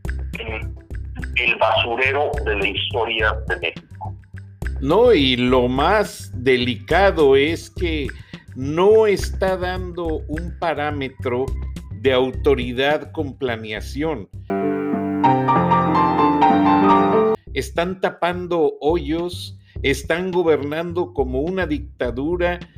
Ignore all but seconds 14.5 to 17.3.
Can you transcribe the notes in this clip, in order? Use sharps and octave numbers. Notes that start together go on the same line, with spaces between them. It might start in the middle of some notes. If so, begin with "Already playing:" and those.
Already playing: G2 G3
D3
G2
C3 G5 A#5
A#5 D6
F2
A#5 D6
D#3
A5 C6
D3 A5 C6
G5 A#5
G2
A5 C6
G3 D#6
A#5 D6
A3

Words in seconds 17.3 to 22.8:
Están tapando hoyos, están gobernando como una dictadura